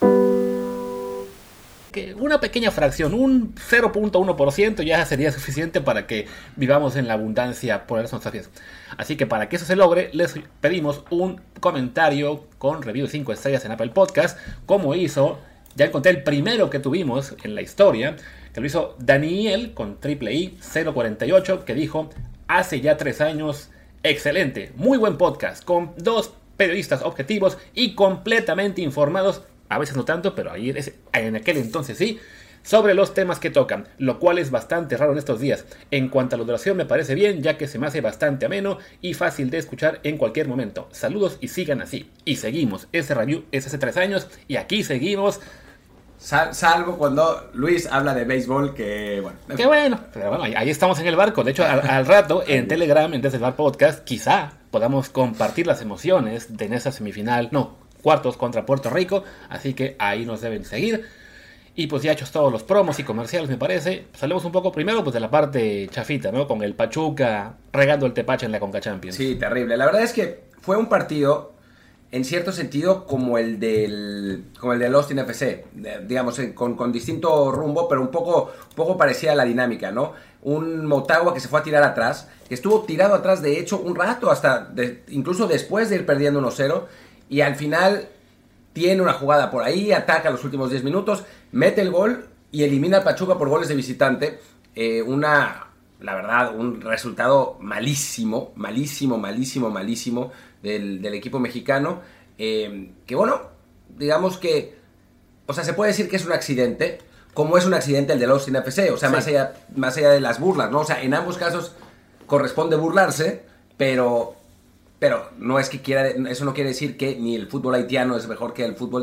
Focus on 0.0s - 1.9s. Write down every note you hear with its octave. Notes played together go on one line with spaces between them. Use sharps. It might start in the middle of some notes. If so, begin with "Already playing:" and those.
G3 B3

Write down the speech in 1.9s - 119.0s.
que una pequeña fracción, un 0.1% ya sería suficiente para que vivamos en la abundancia por de nuestras. Así que para que eso se logre, les pedimos un comentario con review de 5 estrellas en Apple Podcast, como hizo ya encontré el primero que tuvimos en la historia, que lo hizo Daniel con triple I 048, que dijo, hace ya tres años, excelente, muy buen podcast, con dos periodistas objetivos y completamente informados, a veces no tanto, pero ahí en aquel entonces sí, sobre los temas que tocan, lo cual es bastante raro en estos días. En cuanto a la duración me parece bien, ya que se me hace bastante ameno y fácil de escuchar en cualquier momento. Saludos y sigan así. Y seguimos. Ese review es hace tres años y aquí seguimos. Sal- salvo cuando Luis habla de béisbol, que bueno. Qué bueno, pero bueno, ahí, ahí estamos en el barco. De hecho, al, al rato en Telegram, en Desde el Bar Podcast, quizá podamos compartir las emociones de esa semifinal, no, cuartos contra Puerto Rico. Así que ahí nos deben seguir. Y pues ya hechos todos los promos y comerciales, me parece. Salimos un poco primero pues de la parte chafita, ¿no? Con el Pachuca regando el tepache en la Conca Champions. Sí, terrible. La verdad es que fue un partido, en cierto sentido, como el del, como el del Austin FC. de- digamos, con, con distinto rumbo, pero un poco, un poco parecida a la dinámica, ¿no? Un Motagua que se fue a tirar atrás, que estuvo tirado atrás, de hecho, un rato, hasta incluso después de ir perdiendo 1-0. Y al final tiene una jugada por ahí, ataca los últimos 10 minutos, mete el gol y elimina al Pachuca por goles de visitante. Eh, una, la verdad, un resultado malísimo, malísimo, malísimo, malísimo del, del equipo mexicano. Eh, que bueno, digamos que, o sea, se puede decir que es un accidente, como es un accidente el del Austin FC, o sea, Sí. más, allá, más allá de las burlas, ¿no? O sea, en ambos casos corresponde burlarse, pero pero no es que quiera, eso no quiere decir que ni el fútbol haitiano es mejor que el fútbol